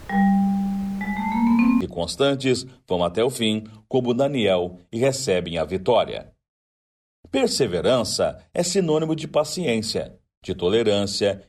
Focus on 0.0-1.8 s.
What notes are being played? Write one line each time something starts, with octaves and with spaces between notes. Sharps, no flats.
G3
G#3
A3
A#3
B3
C4